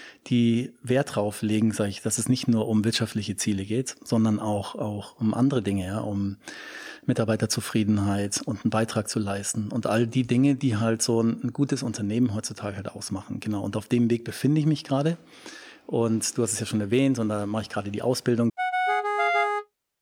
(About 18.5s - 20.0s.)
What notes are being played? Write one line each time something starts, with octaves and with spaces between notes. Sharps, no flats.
F#5
F#5
G#4
G#4
F5
G#4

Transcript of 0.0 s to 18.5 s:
die Wert drauf legen, sage ich, dass es nicht nur um wirtschaftliche Ziele geht, sondern auch, auch um andere Dinge, ja, um Mitarbeiterzufriedenheit und einen Beitrag zu leisten und all die Dinge, die halt so ein, ein gutes Unternehmen heutzutage halt ausmachen. Genau. Und auf dem Weg befinde ich mich gerade. Und du hast es ja schon erwähnt, und da mache ich gerade die Ausbildung.